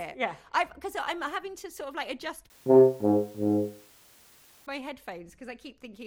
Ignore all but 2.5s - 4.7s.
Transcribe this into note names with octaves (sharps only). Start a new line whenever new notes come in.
C3
G#2
G#2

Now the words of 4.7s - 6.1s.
my headphones because I keep thinking